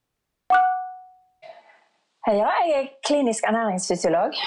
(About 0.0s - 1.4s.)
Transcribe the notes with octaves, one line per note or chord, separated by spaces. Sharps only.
F#5 D6 F#6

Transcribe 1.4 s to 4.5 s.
Ja, jeg er klinisk ernæringsfysiolog.